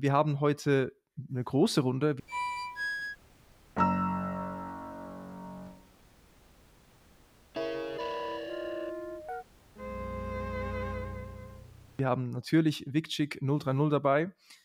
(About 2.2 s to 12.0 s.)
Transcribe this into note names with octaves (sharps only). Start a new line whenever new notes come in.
B5 D7
G#6
F#1 A#5 E6
E4 G#4 A#4 C#5
B4 C#5 D5 B5
F4 D#5
A#4 F#5
B1 F#2 G#3 C5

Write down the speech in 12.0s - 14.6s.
Wir haben natürlich Vikchik 030 dabei.